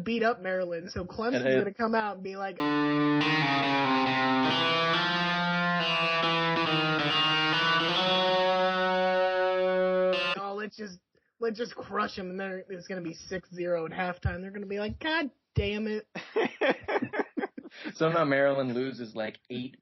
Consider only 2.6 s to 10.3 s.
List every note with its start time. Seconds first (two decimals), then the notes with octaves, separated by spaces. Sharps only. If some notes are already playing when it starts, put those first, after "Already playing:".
Already playing: D3
3.20 D#3
3.42 C#3
3.63 C#3
3.85 C3
4.07 C3
4.45 D#3
4.50 E3
4.93 F3
5.80 E3
6.24 E3
6.57 E3
6.67 D#3
6.99 D3
7.10 D#3
7.53 E3
7.80 E3
7.88 F3
7.96 F#3
10.13 F3